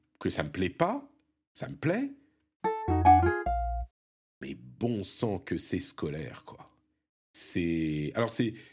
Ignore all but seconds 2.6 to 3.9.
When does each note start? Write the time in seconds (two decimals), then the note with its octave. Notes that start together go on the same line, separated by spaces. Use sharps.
2.64 A4
2.88 F2 D#4 F#4
3.05 D4 F#5 G#5
3.22 F4 G#4
3.46 A#1 F5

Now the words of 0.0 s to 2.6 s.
que ça me plaît pas, ça me plaît,